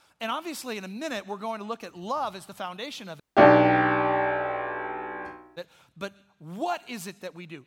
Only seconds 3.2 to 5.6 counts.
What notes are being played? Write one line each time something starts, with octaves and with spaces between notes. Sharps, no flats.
B1 D4 G4